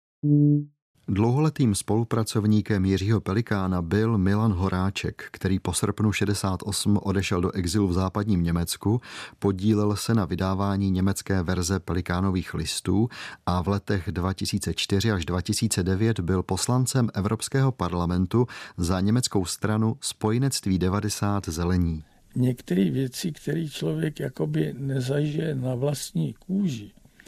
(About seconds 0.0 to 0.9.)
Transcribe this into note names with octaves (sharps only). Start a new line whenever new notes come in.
D3